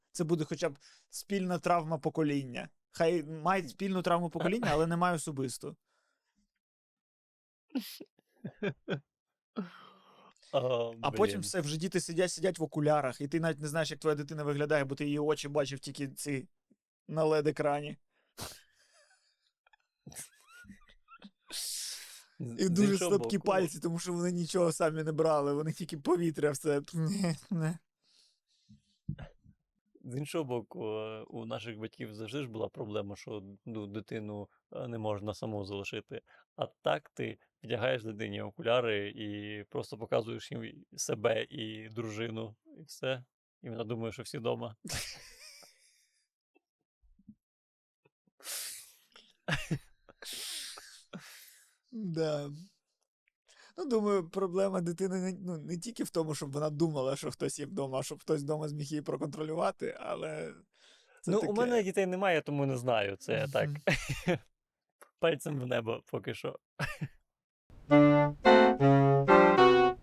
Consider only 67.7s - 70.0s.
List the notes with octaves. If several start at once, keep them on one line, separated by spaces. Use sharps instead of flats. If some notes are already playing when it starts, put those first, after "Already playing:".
D3 D4
A3 A#3 C4 F#4 C5 F#5
C#3
F3 G3 D4 G4 C5
C3 B3 F#4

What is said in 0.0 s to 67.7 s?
Це буде хоча б спільна травма покоління. Хай мають спільну травму покоління, але немає особисту. А, А потім все, вже діти сидять, сидять в окулярах, і ти навіть не знаєш, як твоя дитина виглядає, бо ти її очі бачив тільки ці на LED-екрані. І дуже слабкі пальці, тому що вони нічого самі не брали, вони тільки повітря все. З іншого боку, е, у наших батьків завжди ж була проблема, що ну, дитину е, не можна саму залишити. А так ти вдягаєш дитині окуляри і просто показуєш їм себе і дружину, і все. І вона думає, що всі вдома. Да. Ну, думаю, проблема дитини не, ну, не тільки в тому, щоб вона думала, що хтось є вдома, а щоб хтось вдома зміг її проконтролювати, але. Це ну, таке. у мене дітей немає, тому не знаю. Це я так. Пальцем в небо поки що.